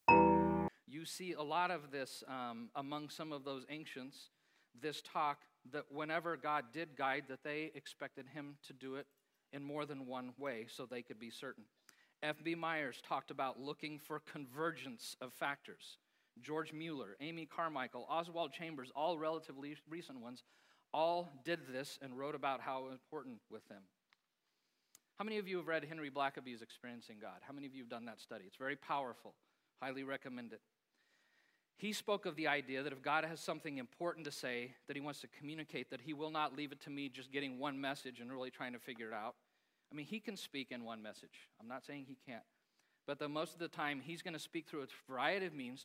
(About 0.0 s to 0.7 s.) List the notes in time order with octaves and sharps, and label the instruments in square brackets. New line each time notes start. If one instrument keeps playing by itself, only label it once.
[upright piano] E2 E3 G3 [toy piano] A#5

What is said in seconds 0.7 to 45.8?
you see a lot of this um, among some of those ancients, this talk that whenever God did guide, that they expected Him to do it in more than one way so they could be certain. F.B. Myers talked about looking for convergence of factors. George Mueller, Amy Carmichael, Oswald Chambers, all relatively recent ones, all did this and wrote about how important with them. How many of you have read Henry Blackaby's Experiencing God? How many of you have done that study? It's very powerful. Highly recommend it. He spoke of the idea that if God has something important to say that he wants to communicate, that he will not leave it to me just getting one message and really trying to figure it out. I mean, he can speak in one message. I'm not saying he can't. But the most of the time, he's going to speak through a variety of means